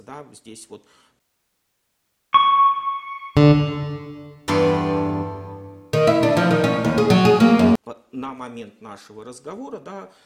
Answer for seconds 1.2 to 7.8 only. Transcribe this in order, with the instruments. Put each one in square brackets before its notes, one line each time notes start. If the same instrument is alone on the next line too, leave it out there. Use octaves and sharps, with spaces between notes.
[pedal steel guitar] C#6
[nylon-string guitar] D3
[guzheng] E2 G2 B3 A4 D5 C6
[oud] D#3
E4
D4
F3
D#3
C#4
D#2
G#4
F#3
G#4
A#3
F#2